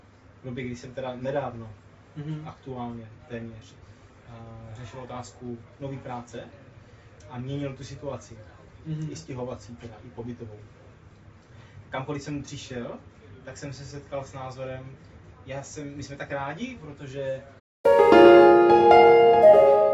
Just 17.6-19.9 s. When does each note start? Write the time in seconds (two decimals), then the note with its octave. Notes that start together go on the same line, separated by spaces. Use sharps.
17.85 A#4 C#5
17.99 G#4
18.12 F4
18.25 G#4
18.70 A#4 G#5
18.91 F5
19.33 G#5
19.42 D#5
19.53 G#4 C#5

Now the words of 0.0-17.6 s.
v době, když jsem teda nedávno, Mhm. aktuálně téměř, eh, řešil otázku nové práce a měnil tu situaci, Mhm. i stěhovací, teda i pobytovou. Kamkoliv jsem přišel, tak jsem se setkal s názorem, já jsem, my jsme tak rádi, protože